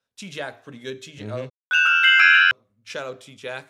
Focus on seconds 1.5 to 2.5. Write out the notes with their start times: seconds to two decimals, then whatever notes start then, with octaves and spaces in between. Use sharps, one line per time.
1.71 F#6 G6 E7 F7
1.85 E6 F6 E7 F7
2.03 G6 C7 F#7
2.19 E6 G6 G#6 D7 D#7
2.34 A6 F7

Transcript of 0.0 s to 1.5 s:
T Jack, pretty good. T Jack, oh, mm-hmm.